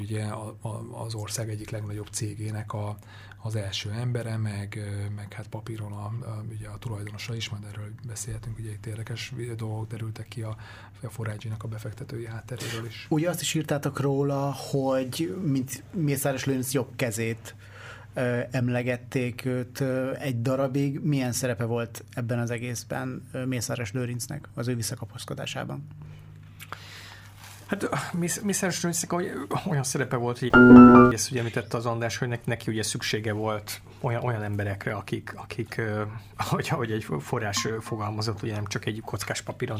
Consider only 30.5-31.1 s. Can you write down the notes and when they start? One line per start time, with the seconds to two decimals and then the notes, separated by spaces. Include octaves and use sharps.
30.54 B2 F6
30.70 B3
30.76 E6
30.88 B2
30.95 D6